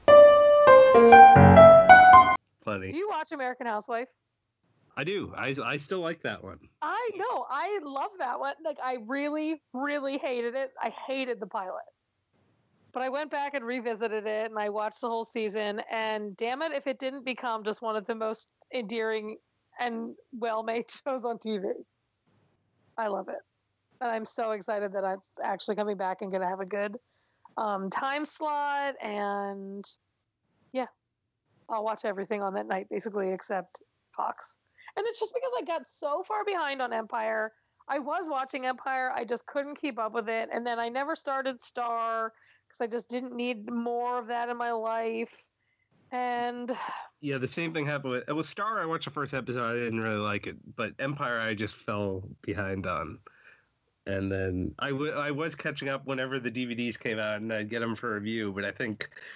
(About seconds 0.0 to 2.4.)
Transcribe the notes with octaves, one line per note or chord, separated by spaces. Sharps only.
D5
C5
A#3
G5
F#1
E5
F#5
C6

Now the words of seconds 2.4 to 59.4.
plenty. Do you watch American Housewife? I do. I, I still like that one. I know. I love that one. Like I really, really hated it. I hated the pilot. But I went back and revisited it and I watched the whole season and damn it if it didn't become just one of the most endearing and well made shows on TV. I love it. And I'm so excited that it's actually coming back and gonna have a good um, time slot and yeah. I'll watch everything on that night basically except Fox. And it's just because I got so far behind on Empire. I was watching Empire, I just couldn't keep up with it. And then I never started Star because I just didn't need more of that in my life. And Yeah, the same thing happened with with Star. I watched the first episode. I didn't really like it, but Empire, I just fell behind on. And then I, w- I was catching up whenever the DVDs came out, and I'd get them for review. But I think